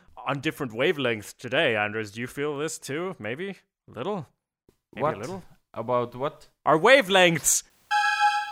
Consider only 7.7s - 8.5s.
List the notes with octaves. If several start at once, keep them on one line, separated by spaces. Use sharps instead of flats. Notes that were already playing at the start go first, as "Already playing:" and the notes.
G#5 E6 G6 G#6